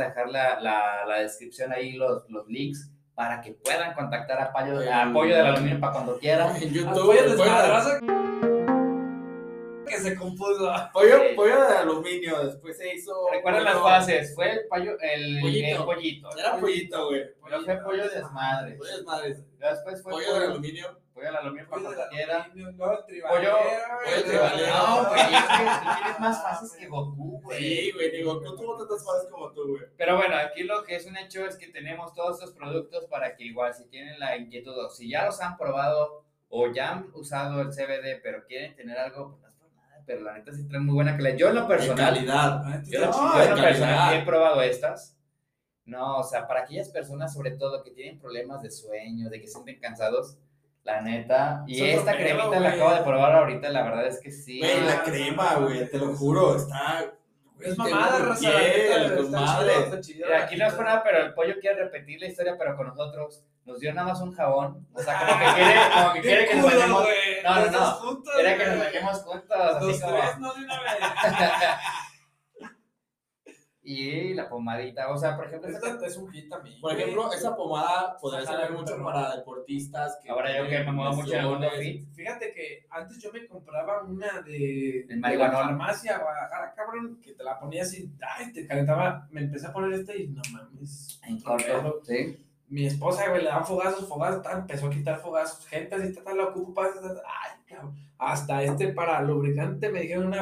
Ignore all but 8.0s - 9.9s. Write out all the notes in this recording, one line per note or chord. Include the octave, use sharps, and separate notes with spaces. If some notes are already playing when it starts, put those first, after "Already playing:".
Already playing: A#3
G4 G#4
G#4
A#3 A#4
F3
C4
A#4